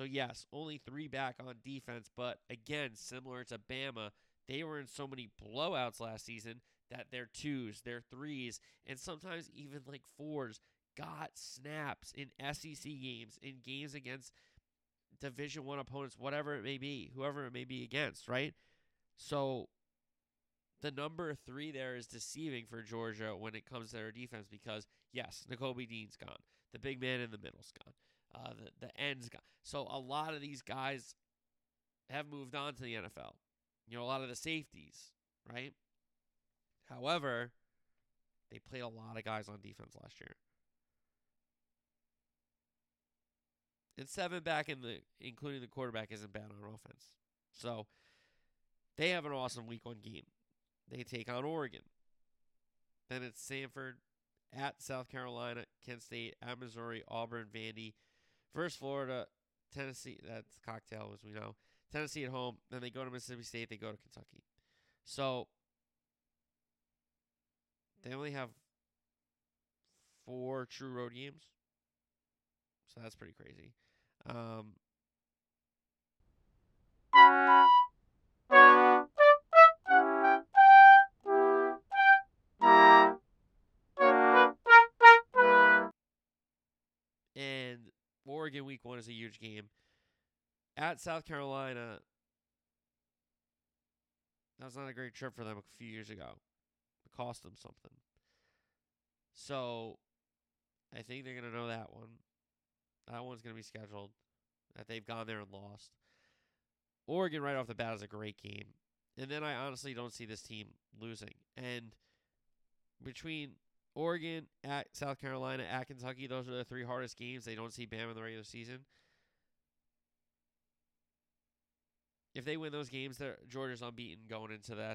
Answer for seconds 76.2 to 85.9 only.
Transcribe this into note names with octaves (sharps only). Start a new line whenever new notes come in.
C#4 F#4 B5
B5
B3 D4 F#4 C#5
D5
E5
C#4 E4 G4 F#5
G5
G5
B3 E4 G4
G5
G3 A#3 E4 G4 A#5
A#3 D4 F#4 C#5
B4
A#4
A#4
G3 A#3 E4 B4